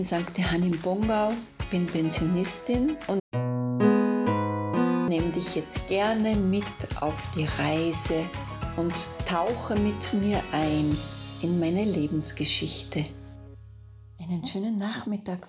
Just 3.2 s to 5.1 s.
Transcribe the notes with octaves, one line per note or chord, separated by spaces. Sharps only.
B2
G#3 B3
G#2 B4
F3 B3